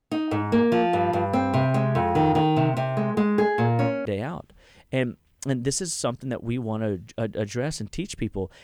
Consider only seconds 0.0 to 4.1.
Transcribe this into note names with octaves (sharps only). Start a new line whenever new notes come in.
D#4
G#2
A#3
F3
G2
G2
C4
C3
G#3
F2
D#3
D#3
C3
C3
G#3
G#3
G#4
A#2
C#4